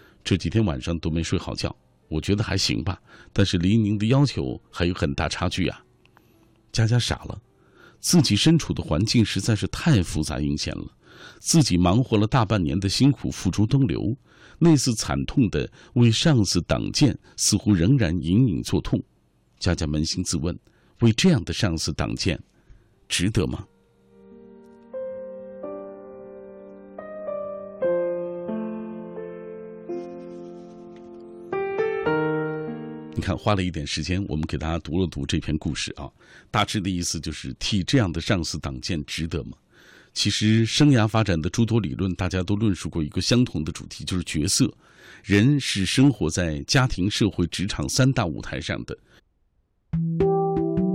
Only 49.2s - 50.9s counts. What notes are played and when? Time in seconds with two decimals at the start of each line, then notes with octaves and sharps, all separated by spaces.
49.93 E3
50.20 G4
50.57 E4
50.77 F#3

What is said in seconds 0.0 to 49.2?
这几天晚上都没睡好觉，我觉得还行吧，但是离您的要求还有很大差距啊。”佳佳傻了，自己身处的环境实在是太复杂阴险了。自己忙活了大半年的辛苦付诸东流，那次惨痛的为上司挡箭，似乎仍然隐隐作痛。佳佳扪心自问：为这样的上司挡箭，值得吗？你看，花了一点时间，我们给大家读了读这篇故事啊，大致的意思就是替这样的上司挡箭，值得吗？其实，生涯发展的诸多理论，大家都论述过一个相同的主题，就是角色。人是生活在家庭、社会、职场三大舞台上的，